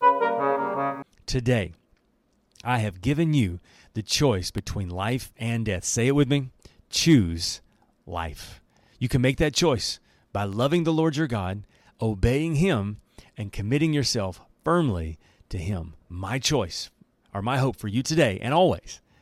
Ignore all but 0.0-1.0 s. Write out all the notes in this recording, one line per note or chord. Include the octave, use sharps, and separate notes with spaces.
C#3 B4
G3 A#3 A#4
C#3
G3 A#3
C#3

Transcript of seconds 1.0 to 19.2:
Today, I have given you the choice between life and death. Say it with me. Choose life. You can make that choice by loving the Lord your God, obeying Him, and committing yourself firmly to Him. My choice, or my hope for you today and always,